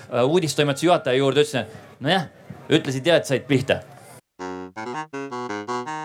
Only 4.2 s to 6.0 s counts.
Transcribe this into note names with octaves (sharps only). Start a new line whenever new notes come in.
F#2
A2
B2
D#3
C#3
B2
G#2
B2
D#3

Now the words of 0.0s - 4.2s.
uudistoimetuse juhataja juurde, ütlesin, nojah, ütlesid ja, et said pihta